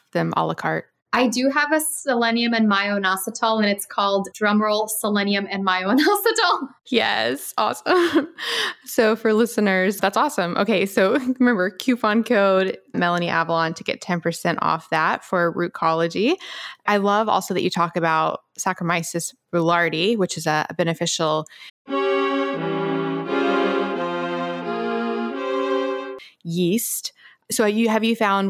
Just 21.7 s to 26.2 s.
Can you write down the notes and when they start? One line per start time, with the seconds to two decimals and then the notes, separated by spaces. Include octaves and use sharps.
21.89 C#4 G4 C#5
22.57 E3 G3 C#4
23.26 G3 C#4 F4 G#4 C5
23.95 F3 C4 F4 C5
24.63 A#3 F4 G#4
25.32 C#4 G4 C5